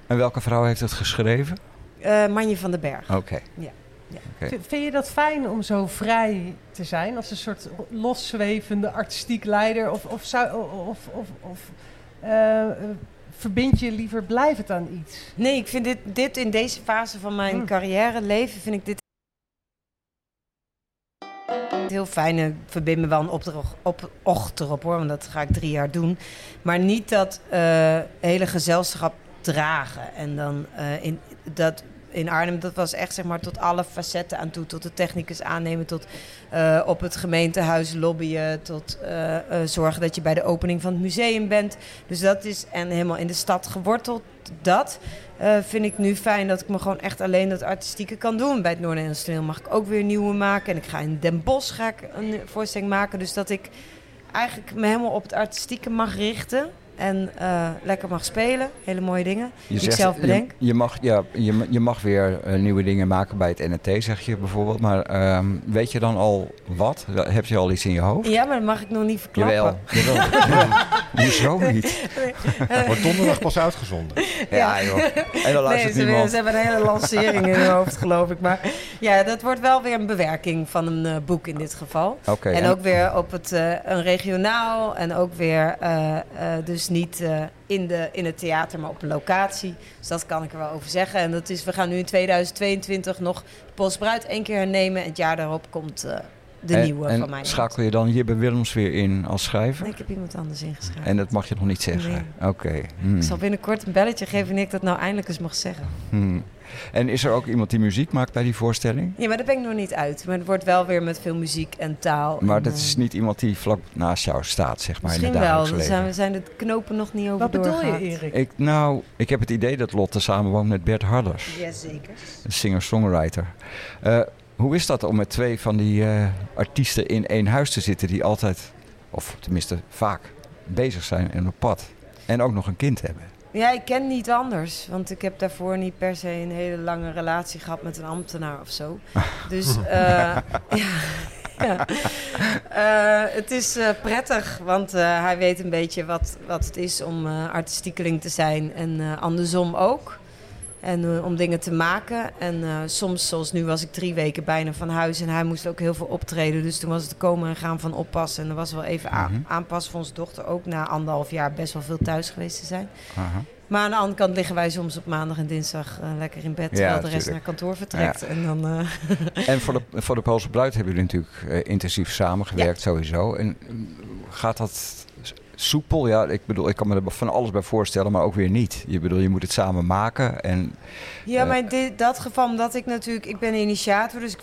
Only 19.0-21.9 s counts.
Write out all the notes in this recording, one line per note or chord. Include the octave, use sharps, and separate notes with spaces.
G4
A#3 B3 F5
G3 F#4 G#4 C#5